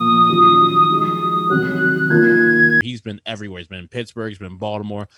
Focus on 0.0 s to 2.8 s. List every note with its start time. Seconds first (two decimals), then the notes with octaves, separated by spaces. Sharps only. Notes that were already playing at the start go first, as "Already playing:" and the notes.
Already playing: A#2 F3 A#3 D#6
0.29 D#3 F#3 C#4 F4
0.89 F3 G#3 D#4 F#4 D#6
1.50 C3 D#3 F#3 F#6
2.10 D#3 A#3 F4 G#6